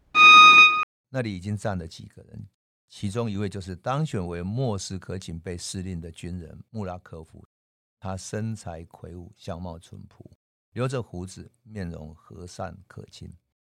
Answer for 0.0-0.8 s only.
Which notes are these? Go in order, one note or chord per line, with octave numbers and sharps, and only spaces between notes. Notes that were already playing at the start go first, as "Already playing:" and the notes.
D#6